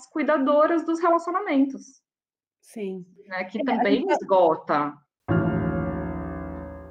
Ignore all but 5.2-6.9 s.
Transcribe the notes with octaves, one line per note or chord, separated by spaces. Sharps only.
A1 D#2 F3 F6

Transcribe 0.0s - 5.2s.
cuidadoras dos relacionamentos. Sim. Né, que é, também a gente, esgota.